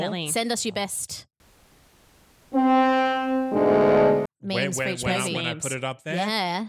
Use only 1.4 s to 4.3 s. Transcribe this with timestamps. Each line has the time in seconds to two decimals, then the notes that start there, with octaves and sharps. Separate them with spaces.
2.55 C4
3.52 D2 G#2 B2 D3 G#3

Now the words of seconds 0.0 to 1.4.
definitely. Send us your best